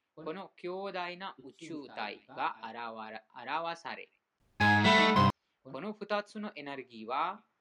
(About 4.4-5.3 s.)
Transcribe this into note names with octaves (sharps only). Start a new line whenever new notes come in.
G#2 G#5
G3 A3 E5 F#5 B5
D#4 D5
G2 C3 C6